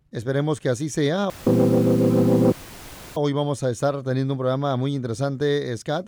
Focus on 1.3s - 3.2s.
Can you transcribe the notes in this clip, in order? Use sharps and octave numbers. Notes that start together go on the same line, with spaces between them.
A#2 E3 G3 B3 C4